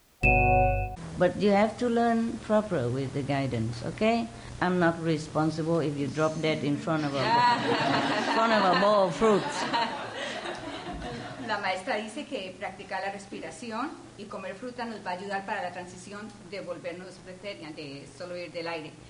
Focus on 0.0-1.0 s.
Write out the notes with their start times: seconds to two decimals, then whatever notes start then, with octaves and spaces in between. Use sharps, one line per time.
0.23 G1 B2 C#5 F#5 D#7 E7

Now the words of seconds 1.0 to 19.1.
but you have to learn proper with the guidance. Okay, I'm not responsible if you drop dead in front of a in front of a bowl of fruits. La maestra dice que practicar la respiración y comer fruta nos va a ayudar para la transición de volvernos vegetarian, de solo ir del aire.